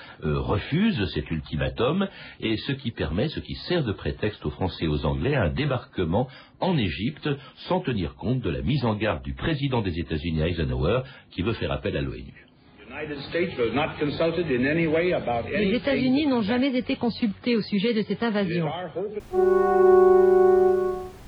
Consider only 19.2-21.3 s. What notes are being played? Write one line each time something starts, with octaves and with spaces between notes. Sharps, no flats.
G3 F#4